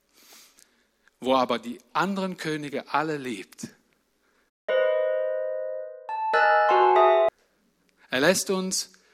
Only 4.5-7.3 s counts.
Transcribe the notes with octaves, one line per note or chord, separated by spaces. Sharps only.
B4 C5 D#5
A5
A#4 D#5 G#5 E6 F#6 A6
F#4 B4 F#5 G#5 A5 C6
G#4 E5 D#6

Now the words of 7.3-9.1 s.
Er lässt uns,